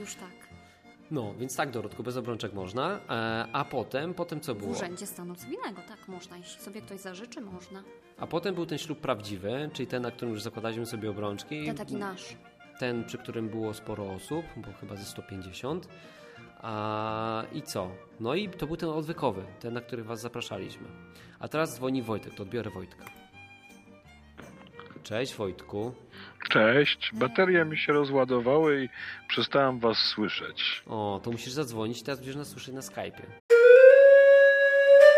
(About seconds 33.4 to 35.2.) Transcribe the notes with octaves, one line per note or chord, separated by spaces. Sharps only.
A#4
B4
C5
C#5
D5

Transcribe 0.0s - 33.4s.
Już tak. No, więc tak Dorotku, bez obrączek można. E, a potem, potem co W było? Urzędzie Stanu Cywilnego, tak, można. Jeśli sobie ktoś zażyczy, można. A potem był ten ślub prawdziwy, czyli ten, na którym już zakładaliśmy sobie obrączki. To taki nasz. Ten, przy którym było sporo osób, bo chyba ze 150. A, I co? No i to był ten odwykowy, ten, na który was zapraszaliśmy. A teraz dzwoni Wojtek, to odbiorę Wojtka. Cześć Wojtku. Cześć, baterie mi się rozładowały i przestałem was słyszeć. O, to musisz zadzwonić, teraz będziesz nas słyszeć na Skype'ie.